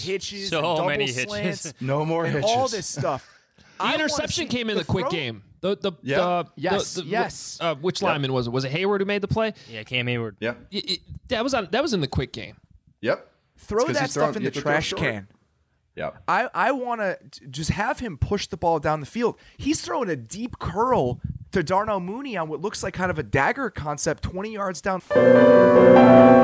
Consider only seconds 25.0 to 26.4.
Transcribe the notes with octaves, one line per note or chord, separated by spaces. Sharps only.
D5
B2 C5
C4 B4 D5
F#3
B2 C5
B2 E5 G5
C4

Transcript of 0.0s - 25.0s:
hitches So and double many hitches. slants No more and hitches. all this stuff. The I wanna interception came in the, quick throw- game. The the Yeah. the- Yes, the- the- yes. Uh, which lineman was it? Was it Heyward who made the play? Yeah, Cam Heyward. Yep. It- it- that was on. That was in the quick game. Yep. Throw that stuff throwing- in the have to throw trash can. Yep. I, I want to just have him push the ball down the field. He's throwing a deep curl to Darnell Mooney on what looks like kind of a dagger concept 20 yards down